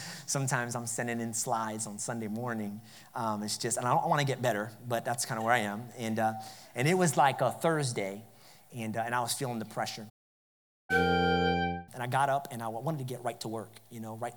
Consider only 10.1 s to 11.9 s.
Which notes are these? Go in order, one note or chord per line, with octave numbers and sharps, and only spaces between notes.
F2 A#4 G5